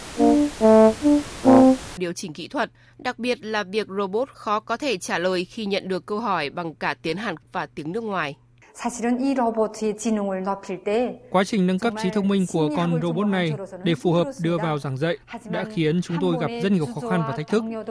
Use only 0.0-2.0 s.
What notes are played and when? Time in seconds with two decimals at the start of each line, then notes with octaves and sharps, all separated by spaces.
0.18 A#3 D4
0.62 A3
1.03 D4
1.45 A#2 C4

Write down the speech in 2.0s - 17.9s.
điều chỉnh kỹ thuật, đặc biệt là việc robot khó có thể trả lời khi nhận được câu hỏi bằng cả tiếng Hàn và tiếng nước ngoài. Quá trình nâng cấp trí thông minh của con robot này để phù hợp đưa vào giảng dạy đã khiến chúng tôi gặp rất nhiều khó khăn và thách thức.